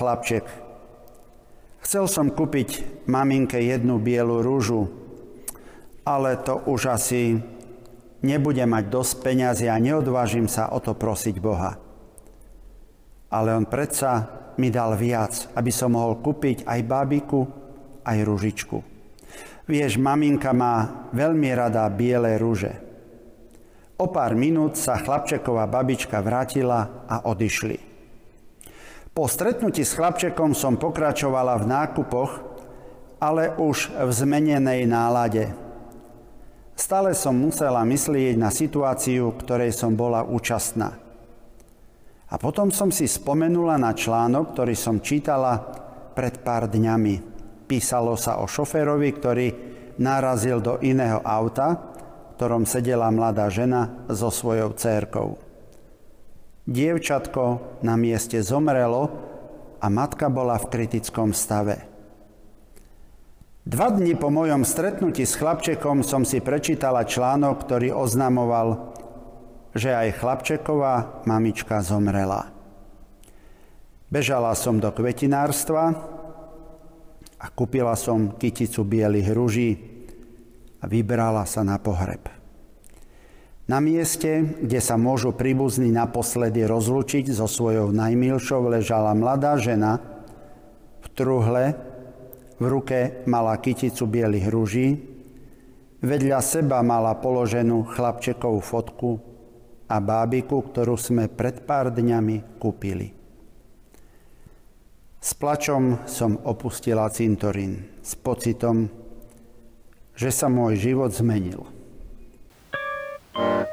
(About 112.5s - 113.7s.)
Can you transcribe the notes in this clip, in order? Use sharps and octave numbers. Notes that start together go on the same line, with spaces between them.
C#5 D5 D6
G2 A#2 D#5 C6